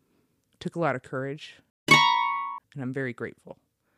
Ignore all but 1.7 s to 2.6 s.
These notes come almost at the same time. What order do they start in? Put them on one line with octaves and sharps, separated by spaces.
B5 C#6 A#5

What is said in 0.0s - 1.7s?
Took a lot of courage,